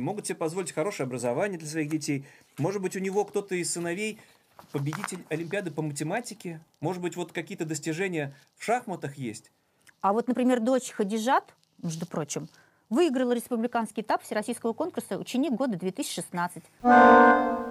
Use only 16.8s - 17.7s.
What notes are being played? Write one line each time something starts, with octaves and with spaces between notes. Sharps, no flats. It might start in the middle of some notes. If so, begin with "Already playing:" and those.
A#3 B3 D4 C5